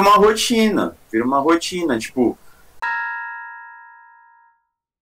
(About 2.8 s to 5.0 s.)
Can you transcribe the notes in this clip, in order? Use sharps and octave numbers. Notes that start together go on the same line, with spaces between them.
A#5 B5 E6 F6 G#6 A#6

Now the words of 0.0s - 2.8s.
uma rotina. Vira uma rotina. Tipo,